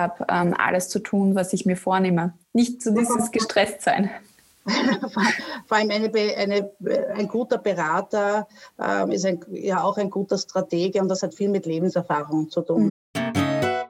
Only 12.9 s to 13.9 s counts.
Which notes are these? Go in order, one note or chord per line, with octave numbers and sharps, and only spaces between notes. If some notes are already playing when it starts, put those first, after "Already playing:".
C3 A3 A#3
C#3 A3 C#4 D#4 D#5
F#4 B4 E5